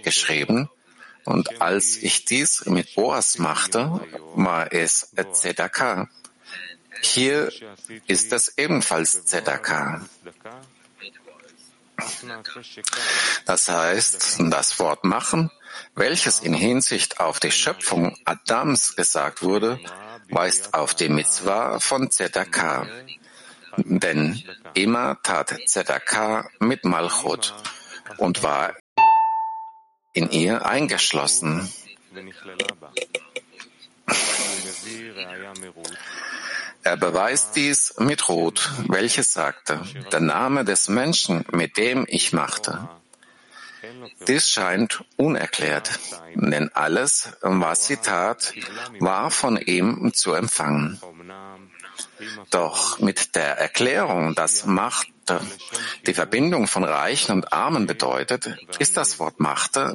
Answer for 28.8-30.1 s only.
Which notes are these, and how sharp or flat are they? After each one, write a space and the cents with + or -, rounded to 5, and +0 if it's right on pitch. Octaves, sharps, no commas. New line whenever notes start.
A5 +15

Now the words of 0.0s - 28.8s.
geschrieben, und als ich dies mit Boas machte, war es Zedakah. Hier ist es ebenfalls Zedaka. Das heißt, das Wort machen, welches in Hinsicht auf die Schöpfung Adams gesagt wurde, weist auf die Mitzvah von Zedaka. Denn immer tat Zedaka mit Malchut und war